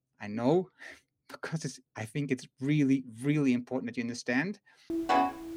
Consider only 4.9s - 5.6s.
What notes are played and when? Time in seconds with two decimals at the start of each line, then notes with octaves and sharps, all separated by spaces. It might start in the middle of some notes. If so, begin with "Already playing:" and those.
Already playing: E4
5.09 C#3 E3 B3 F#4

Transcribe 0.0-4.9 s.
I know because I think it's really, really important that you understand